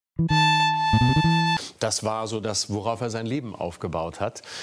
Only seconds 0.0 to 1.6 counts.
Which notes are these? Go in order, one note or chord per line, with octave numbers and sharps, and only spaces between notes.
E3
D#3 A5
A5
A2
B2
C3
D#3
E3